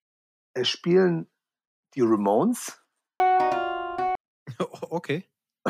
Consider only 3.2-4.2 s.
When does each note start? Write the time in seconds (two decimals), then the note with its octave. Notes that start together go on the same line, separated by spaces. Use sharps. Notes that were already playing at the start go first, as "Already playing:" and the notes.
Already playing: F#4
3.40 D#4
3.51 F4
3.98 F#4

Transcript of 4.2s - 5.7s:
Okay.